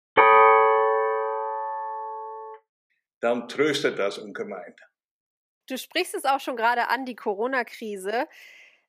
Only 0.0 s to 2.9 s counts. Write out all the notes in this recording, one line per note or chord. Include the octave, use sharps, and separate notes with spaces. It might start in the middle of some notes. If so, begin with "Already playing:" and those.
A4 C#5 G5 B5 D#6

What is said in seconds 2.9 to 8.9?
dann tröstet das ungemein. Du sprichst es auch schon gerade an, die Corona-Krise.